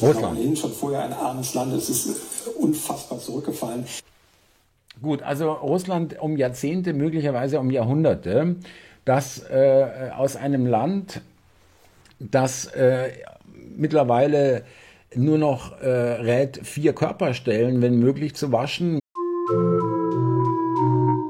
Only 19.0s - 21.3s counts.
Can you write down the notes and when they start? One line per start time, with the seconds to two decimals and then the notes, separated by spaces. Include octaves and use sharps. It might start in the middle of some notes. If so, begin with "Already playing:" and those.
19.16 F4
19.48 A#2 F3 A4
19.81 E4
20.13 B2
20.46 E4
20.77 B2 D#4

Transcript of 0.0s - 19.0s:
Es war ohnehin schon vorher ein armes Land. Es ist unfassbar zurückgefallen. Gut, also Russland um Jahrzehnte, möglicherweise um Jahrhunderte, das äh, aus einem Land, das äh, mittlerweile nur noch äh, rät, vier Körperstellen, wenn möglich, zu waschen.